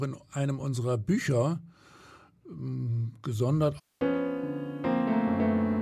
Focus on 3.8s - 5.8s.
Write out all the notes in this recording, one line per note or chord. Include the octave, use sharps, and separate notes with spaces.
F3 B3 C#4
D3
F3 A#3 C4
A3
A#3
F#2
A3 B3